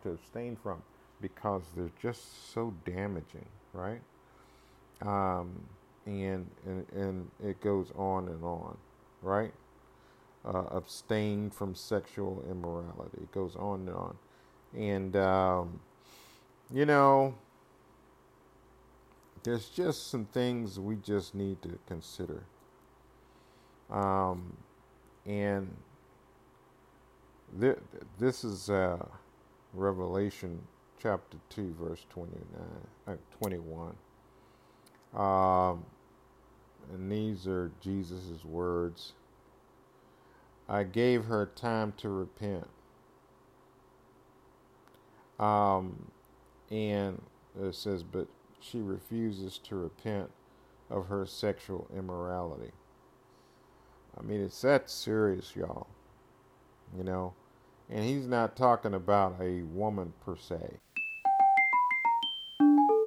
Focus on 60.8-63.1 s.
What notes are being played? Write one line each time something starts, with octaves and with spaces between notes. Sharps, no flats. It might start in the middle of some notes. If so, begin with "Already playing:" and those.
E7
G5
G5
C7
B5
C7
A#5
G7
D4
G#5
A4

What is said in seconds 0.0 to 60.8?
to abstain from, because they're just so damaging, right? Um, and, and and it goes on and on right? Uh, abstain from sexual immorality. It goes on and on. And, um, you know, there's just some things we just need to consider. Um, and th- this is uh, Revelation chapter 2, verse 29, uh, 21. Um, and these are Jesus' words. I gave her time to repent. Um, and it says, but she refuses to repent of her sexual immorality. I mean, it's that serious, y'all. You know, and he's not talking about a woman per se.